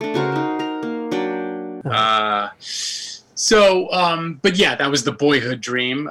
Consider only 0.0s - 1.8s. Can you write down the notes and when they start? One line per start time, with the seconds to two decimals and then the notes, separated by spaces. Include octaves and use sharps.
0.01 A3 D4
0.14 C#3 F#4 A#4 C5
0.32 D#4 C5
0.59 A#4 A#5
0.83 A#3
1.11 F#3 D4 D5 G5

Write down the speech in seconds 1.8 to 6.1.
Uh, so, um, but yeah, that was the boyhood dream.